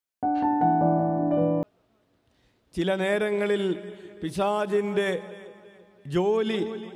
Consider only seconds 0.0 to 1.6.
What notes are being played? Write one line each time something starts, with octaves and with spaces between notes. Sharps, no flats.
D4 F#5
D4 A5
E3 F#5
E3 D5
D4 D5
D4
D5
E3 B4